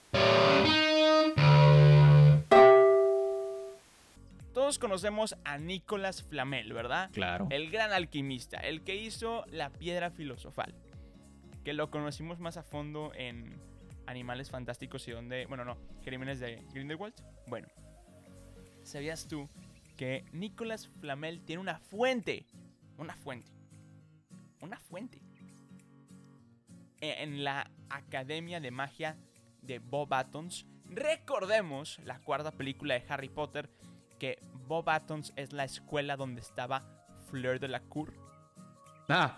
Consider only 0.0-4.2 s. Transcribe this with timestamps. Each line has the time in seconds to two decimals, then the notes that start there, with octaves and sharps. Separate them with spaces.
0.14 G3 C#4
0.65 D#4
1.37 D2
2.51 G4 E5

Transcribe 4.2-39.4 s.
Todos conocemos a Nicolas Flamel, ¿verdad? Claro. El gran alquimista, el que hizo la piedra filosofal. Que lo conocimos más a fondo en Animales Fantásticos y donde. Bueno, no, Crímenes de Grindelwald. Bueno, ¿sabías tú que Nicolas Flamel tiene una fuente? Una fuente. Una fuente. E- En la Academia de Magia de Bob Battons. Recordemos la cuarta película de Harry Potter que Bob Battons es la escuela donde estaba Fleur de la Cour. Ah,